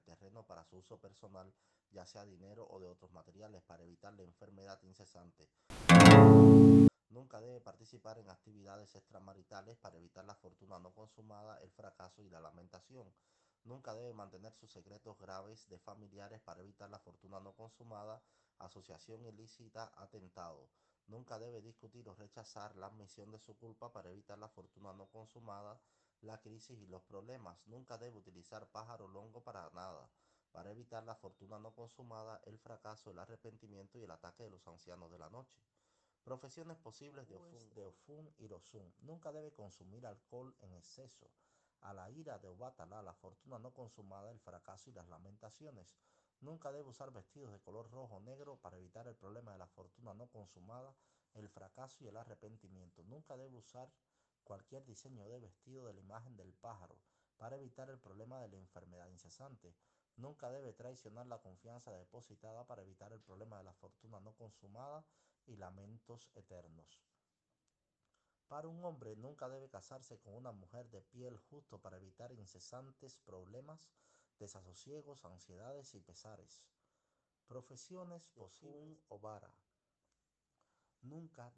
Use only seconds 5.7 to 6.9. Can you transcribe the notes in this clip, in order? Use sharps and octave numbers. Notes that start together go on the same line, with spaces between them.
F2
A2
F#2
A2
C#3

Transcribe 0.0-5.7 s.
terreno para su uso personal, ya sea dinero o de otros materiales, para evitar la enfermedad incesante.